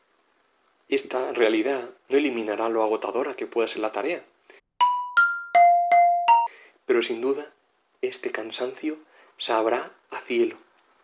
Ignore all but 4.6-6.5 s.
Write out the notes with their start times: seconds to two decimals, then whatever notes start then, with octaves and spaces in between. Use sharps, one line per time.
4.81 B5
5.17 F6
5.55 F5
5.92 F5
6.28 A#5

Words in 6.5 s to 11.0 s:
pero sin duda este cansancio sabrá a cielo,